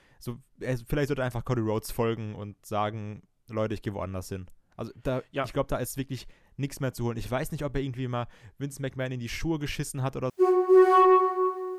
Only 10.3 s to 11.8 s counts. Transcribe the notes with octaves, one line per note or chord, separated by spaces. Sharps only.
F#4
F#4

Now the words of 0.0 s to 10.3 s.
so, vielleicht sollte er einfach Cody Rhodes folgen und sagen, Leute, ich gehe woanders hin. Also da, Ja. ich glaube, da ist wirklich nichts mehr zu holen. Ich weiß nicht, ob er irgendwie mal Vince McMahon in die Schuhe geschissen hat oder